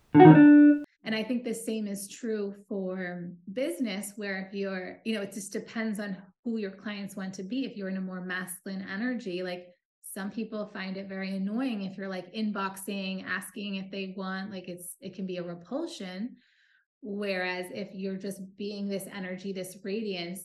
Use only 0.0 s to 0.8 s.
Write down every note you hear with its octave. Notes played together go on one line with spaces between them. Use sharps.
D3
F#4
D#3
C#4
D4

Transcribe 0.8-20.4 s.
And I think the same is true for business, where if you're, you know, it just depends on who your clients want to be. If you're in a more masculine energy, like some people find it very annoying if you're like inboxing asking if they want like it's it can be a repulsion Whereas if you're just being this energy, this radiance,